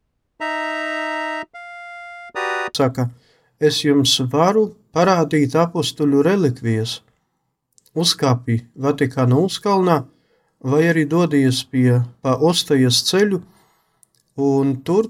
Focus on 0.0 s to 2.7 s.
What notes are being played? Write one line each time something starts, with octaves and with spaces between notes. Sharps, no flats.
D#4 E5 A#5
F5
F#4 G4 B4 D5 A#5 D#6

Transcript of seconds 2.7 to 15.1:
saka, es jums varu parādīt apustuļu relikvijas, uzkāpi Vatikāna uzkalnā vai arī dodies pie ostajas ceļu, un tur